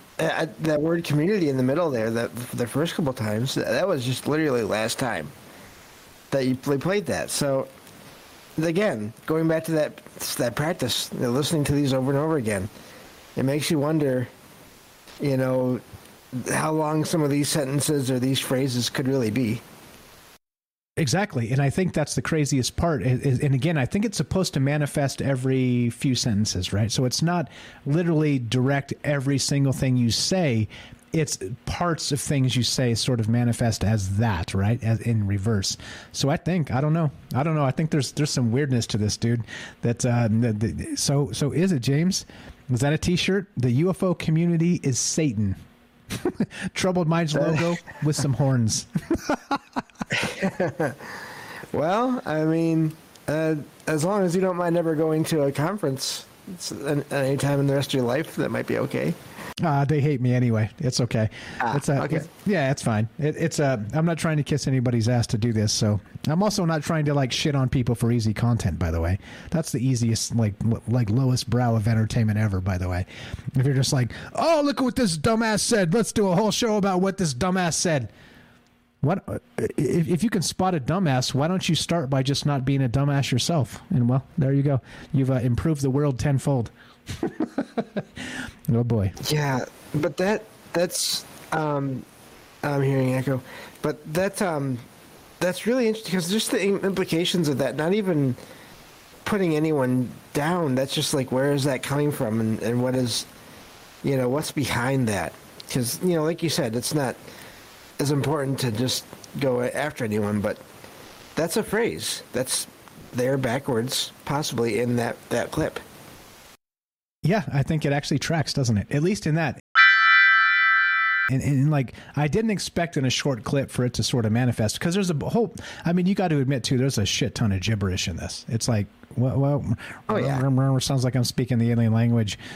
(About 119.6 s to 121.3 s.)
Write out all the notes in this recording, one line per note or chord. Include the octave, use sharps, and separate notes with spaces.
E6 F6 G6 A6 B6 D7